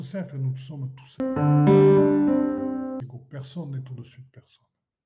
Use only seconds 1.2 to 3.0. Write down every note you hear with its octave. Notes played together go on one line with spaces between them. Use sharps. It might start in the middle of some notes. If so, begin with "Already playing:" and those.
Already playing: C4
D3
G3
D4
C4
C4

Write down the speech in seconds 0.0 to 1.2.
cercle, nous sommes tous